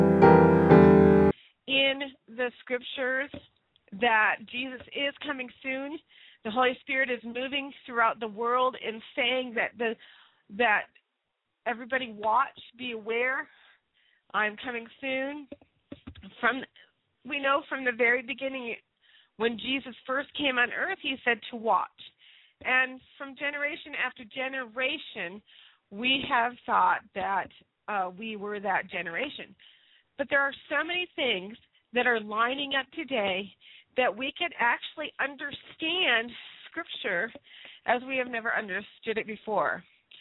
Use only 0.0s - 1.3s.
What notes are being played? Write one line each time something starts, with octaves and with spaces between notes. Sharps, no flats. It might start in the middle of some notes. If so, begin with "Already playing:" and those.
Already playing: F2 E3 G3
F2 E3 G3 G4 A#4
E2 D3 G3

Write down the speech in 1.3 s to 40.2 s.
in the scriptures that Jesus is coming soon the Holy Spirit is moving throughout the world and saying that the that everybody watch, be aware. I'm coming soon. From we know from the very beginning when Jesus first came on earth, he said to watch. And from generation after generation, we have thought that uh, we were that generation. But there are so many things that are lining up today that we could actually understand scripture as we have never understood it before.